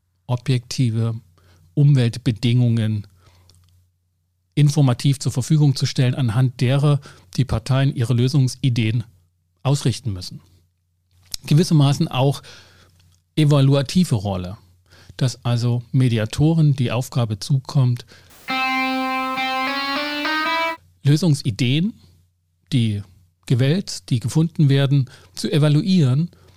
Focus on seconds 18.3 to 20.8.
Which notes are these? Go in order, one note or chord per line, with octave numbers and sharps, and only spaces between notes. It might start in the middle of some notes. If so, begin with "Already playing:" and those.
C4
C4
C#4
D4
D#4
E4